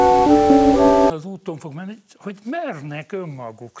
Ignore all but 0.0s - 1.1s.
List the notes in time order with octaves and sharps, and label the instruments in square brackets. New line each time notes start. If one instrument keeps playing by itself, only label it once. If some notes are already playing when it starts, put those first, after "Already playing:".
Already playing: [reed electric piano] C#4 [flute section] F#4 B4 F#5 A5
[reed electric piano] D4 [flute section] A4 D5 G5
[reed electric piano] C#4
[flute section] G4 C#5 E5 A5 [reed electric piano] B4